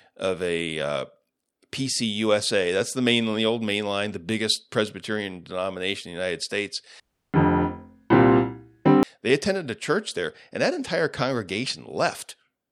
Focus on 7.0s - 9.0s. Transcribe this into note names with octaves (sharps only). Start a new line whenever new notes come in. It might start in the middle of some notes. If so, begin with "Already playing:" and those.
F1 F2 D3
C2 A#2 G3 C4 F4
D3 G3 C4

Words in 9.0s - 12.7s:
They attended a church there, and that entire congregation left